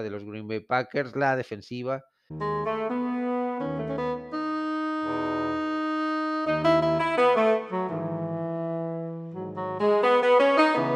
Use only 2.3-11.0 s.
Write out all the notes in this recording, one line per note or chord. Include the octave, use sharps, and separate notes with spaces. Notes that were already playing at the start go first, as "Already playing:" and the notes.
Already playing: D#2 D#3
G#3
A3
B3
D#2 D#3 C#4
A3
C#4
B3
D#4
E2 B2
D#2 D#3 D#4
E4
E4
E4
B3
A3
F#3
G#2 D#3 E3
G#2 D#3 F#3
F#3
G#3
B3
B3
C#4
D#4
C#3 E3 B3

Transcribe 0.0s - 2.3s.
de los Green Bay Packers, la defensiva.